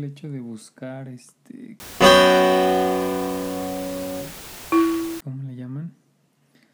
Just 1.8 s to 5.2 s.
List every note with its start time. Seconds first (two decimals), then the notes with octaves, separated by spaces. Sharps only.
2.01 F#2 B3 F#4 G5
4.72 E4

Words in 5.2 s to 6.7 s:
¿cómo le llaman?